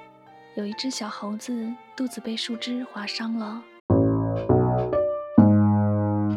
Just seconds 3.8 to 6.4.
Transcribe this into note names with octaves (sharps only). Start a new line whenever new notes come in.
A1
B1
D5
G#2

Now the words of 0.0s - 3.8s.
有一只小猴子肚子被树枝划伤了，